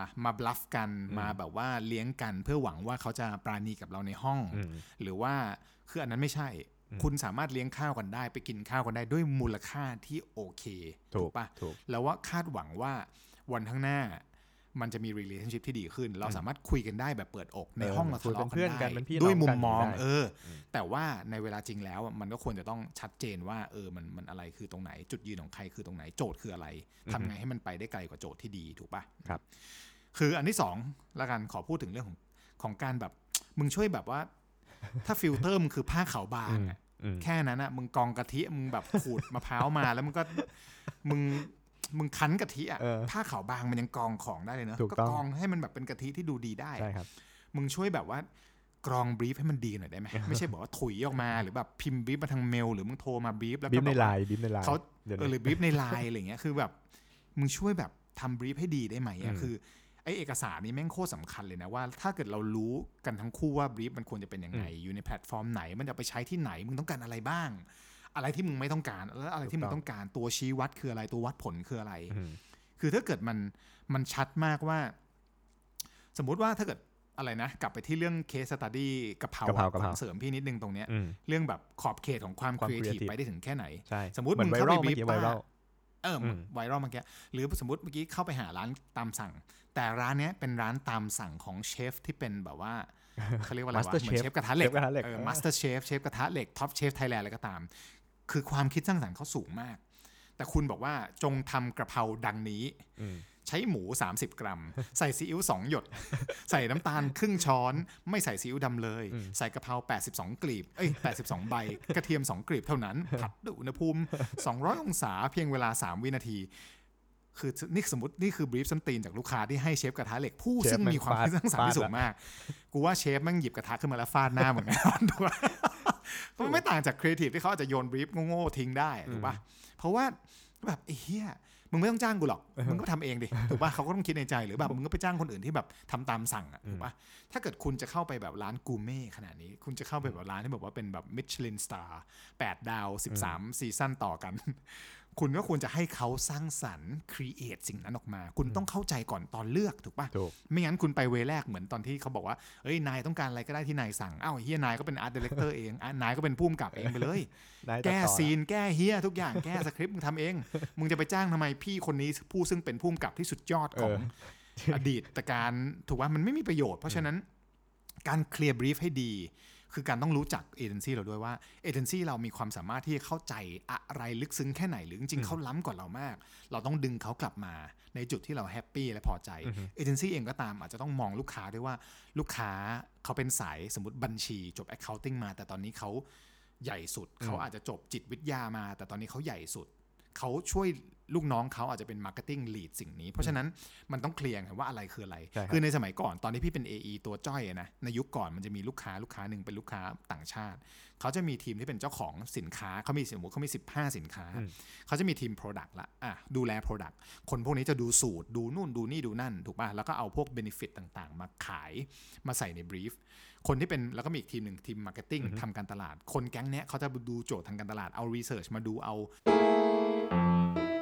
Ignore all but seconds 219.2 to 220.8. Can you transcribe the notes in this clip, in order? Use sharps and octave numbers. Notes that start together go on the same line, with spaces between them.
A3 A#3 E4 G#4
F2
E4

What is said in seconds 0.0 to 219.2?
มาบลัฟกันมาแบบว่าเลี้ยงกันเพื่อหวังว่าเขาจะปราณีกับเราในห้องอืมหรือว่าคืออันนั้นไม่ใช่คุณสามารถเลี้ยงข้าวกันได้ ไปกินข้าวกันได้ด้วยมูลค่าที่โอเคถูกปะถูกแล้วว่าคาดหวังว่าวันข้างหน้า มันจะมี relationship ที่ดีขึ้น เราสามารถคุยกันได้แบบเปิดอกในเออห้องเราคุยทะเลาะเป็นเพื่อนกักันนเป็นพี่ได้น้องด้วยมุมมองกันได้เอออ แต่ว่าในเวลาจริงแล้วอะมันก็ควรจะต้องชัดเจนว่าเออมันมันอะไรคือตรงไหน จุดยืนของใครคือตรงไหนโจทย์คืออะไร ทำไงให้มันไปได้ไกลกว่าโจทย์ที่ดีถูกปะครับคืออันที่สองละกันขอพูดถึงเรื่องของของการแบบมึงช่วยแบบว่าถ้าฟิลเตอร์มึงคือผ้าขาวบางอะอืมแค่นั้นอะมึงกองกะทิมึงแบบขูดมะพร้าวมาแล้วมึงก็มึงมึงคั้นกะทิอะเออผ้าขาวบางมันยังกองของได้เลยเนอะถูกก็ต้องกองให้มันแบบเป็นกะทิที่ดูดีได้ใช่ครับมึงช่วยแบบว่ากรองบรีฟให้มันดีหน่อยได้ไหมไม่ใช่บอกว่าถุยออกมาหรือแบบพิมพ์บรีฟมาทางเมล หรือมึงโทรมาบรีฟแล้วบิก็มแบในบไลว่าน์บิมในไลน์เขา เดี๋ยวเออนี้หรือ brief ในไลน์อะไรเงี้ยคือแบบ มึงช่วยแบบ ทำ brief ให้ดีได้ไหมอือะมคือ ไอเอกสารนี้แม่งโคตรสำคัญเลยนะว่า ถ้าเกิดเรารู้ กันทั้งคู่ว่า brief มันควรจะเป็นยังไง อยู่ในแพลตฟอร์มไหน มันจะเอาไปใช้ที่ไหน มึงต้องการอะไรบ้าง อะไรที่มึงไม่ต้องการ แล้วอะไรที่มึงต้องการตัวชี้วัดคืออะไรตัววัดผลคืออะไรอืมคือถ้าเกิดมันมันชัดมากว่าสมมุติว่าถ้าเกิด อะไรนะ กลับไปที่เรื่อง case study กะเพรากะเพรากะเพราเสริมพี่นิดนึงตรงเนี้ยอืมเรื่องแบบขอบเขตของความความครีเอทีฟ creative ไปได้ถึงแค่ไหนใช่สมมุติเหมือนมึไวงเข้ารัลไปเมื่อกี้ เอออมไวรัลเมื่อกี้หรือสมมติเมื่อกี้เข้าไปหาร้านตามสั่งแต่ร้านเนี้ยเป็นร้านตามสั่งของเชฟที่เป็นแบบว่า เขาเรียกว่าอะไรวะ Master เหมือน Chef เชฟกระทะเหล็กเชฟกระทะเหล็กเออเออ MasterChef เชฟกระทะเหล็ก Top Chef Thailand อะไรก็ตาม คือความคิดสร้างสรรค์เขาสูงมากแต่คุณบอกว่าจงทำกระเพราดังนี้อืม ใช้หมู 30 กรัม ใส่ซีอิ๊ว2 หยด ใส่น้ำตาลครึ่งช้อนไม่ใส่ซีอิ๊วดำเลยใส่กะเพรา 82 กลีบ เอ้ย 82 ใบ กระเทียม 2 กลีบเท่านั้น ผัดด้วยอุณหภูมิ 200 องศาเพียงเวลา 3 วินาที คือนี่สมมตินี่คือ brief ส้นตีนจากลูกค้าที่ให้เชฟกระทะเหล็กผู้เชฟซึ่งมีความแม่งคิดสร้างสรรค์ที่ฟาดสูงมาก กูว่าเชฟแม่งหยิบกระทะขึ้นมาแล้วฟาดหน้าเหมือนกันถูกปะ เพราะมันไม่ต่างจากครีเอทีฟที่เขาอาจจะโยน brief โง่ๆทิ้งได้ถูกปะ เพราะว่าแบบไอ้เหี้ยมึงไม่ต้องจ้างกูหรอก มึงก็ทำเองดิ ถูกปะเขาก็ต้องคิดในใจหรือแบบมึงก็ไปจ้างคนอื่นที่แบบทำตามสั่งอะถูกปะ ถ้าเกิดคุณจะเข้าไปแบบร้านกูเม่ขนาดนี้ คุณจะเข้าไปแบบร้านที่แบบว่าเป็นแบบ Michelin star แปดดาว 13 season ต่อกัน คุณก็ควรจะให้เขาสร้างสรรค์ create สิ่งนั้นออกมา คุณต้องเข้าใจก่อนตอนเลือกถูกปะถูกไม่งั้นคุณไปเวแรกเหมือนตอนที่เขาบอกว่า เอ้ย นายต้องการอะไรก็ได้ที่นายสั่งอ้าวเหี้ยนายก็เป็น art director เองอะนายก็เป็นผู้กำกับเองไปเลย นายตัดแก้ต่อ scene แก้เหี้ยทุกอย่าง แก้สคริปต์มึงทำเอง มึงจะไปจ้างทำไมพี่คนนี้ผู้ซึ่งเป็นผู้กำกับที่สุดยอดของอดีตกาลถูกปะมันไม่มีประโยชน์ เพราะฉะนั้น การเคลียร์ brief ให้ดี คือการต้องรู้จักเอเจนซี่เราด้วยว่าเอเจนซี่เรามีความสามารถที่จะเข้าใจอะไรลึกซึ้งแค่ไหนหรือจริงๆเขาล้ำกว่าเรามากเราต้องดึงเขากลับมา ในจุดที่เรา happy และพอใจ เอเจนซี่เองก็ตามอาจจะต้องมองลูกค้าด้วยว่าลูกค้า เขาเป็นสายสมมติบัญชีจบ accounting มา แต่ตอนนี้เขา ใหญ่สุด เขาอาจจะจบจิตวิทยามา แต่ตอนนี้เขาใหญ่สุดเขาช่วย ลูกน้องเขาอาจจะเป็น marketing lead สิ่งนี้ เพราะฉะนั้น มันต้องเคลียร์กันว่าอะไรคืออะไรใช่ครับคือในสมัยก่อนตอนที่พี่เป็น AE ตัวจ้อยอะนะในยุคก่อนมันจะมีลูกค้าลูกค้าหนึ่งเป็นลูกค้าต่างชาติ เขาจะมีทีมที่เป็นเจ้าของสินค้าเขามีสมมติเขามี 15 สินค้า เขาจะมีทีม Product ละอะดูแล Product คนพวกนี้จะดูสูตร ดูนู่นดูนี่ดูนั่น ถูกป่ะแล้วก็เอาพวก Benefit ต่างๆ มาขาย มาใส่ใน Brief คนที่เป็นแล้วก็มีอีกทีมหนึ่งทีม Marketing ทำการตลาด คนแก๊งเนี้ยเขาจะดูโจทย์ทางการตลาดเอา Research มาดูเอา